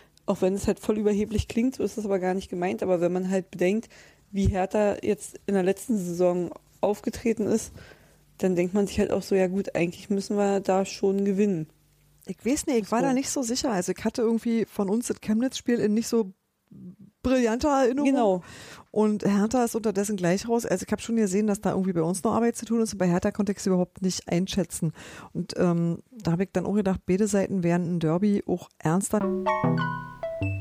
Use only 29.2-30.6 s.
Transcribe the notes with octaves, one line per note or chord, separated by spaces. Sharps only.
G3 F#4
D#5 A5 C6 C#6 A#6 C#7
C3 E3 B3
B5 C6 F#6
E5
G2 E7